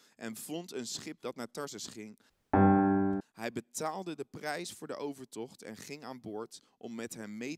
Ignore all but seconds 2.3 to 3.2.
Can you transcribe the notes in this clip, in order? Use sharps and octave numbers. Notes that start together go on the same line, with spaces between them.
G2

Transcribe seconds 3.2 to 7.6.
Hij betaalde de prijs voor de overtocht en ging aan boord om met hem mee